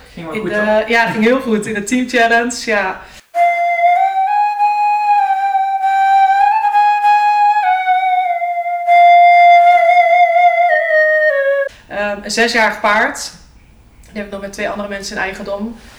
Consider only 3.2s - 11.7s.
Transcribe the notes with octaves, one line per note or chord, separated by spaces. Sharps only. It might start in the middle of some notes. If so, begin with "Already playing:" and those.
F5
G5
G#5
G#5
G5
G5
G#5
A5
G#5
G#5
G#5
F#5
F5
F5
D#5
E5
D#5
C#5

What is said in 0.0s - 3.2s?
Ging wel In goed de, ja, ging heel goed. In de team challenge, ja.